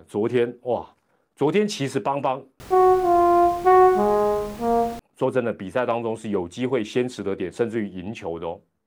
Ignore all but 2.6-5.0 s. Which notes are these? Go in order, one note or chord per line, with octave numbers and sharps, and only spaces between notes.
F#4
F4
F#4
G#3
A#3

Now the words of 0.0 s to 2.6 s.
昨天哇，昨天其实邦邦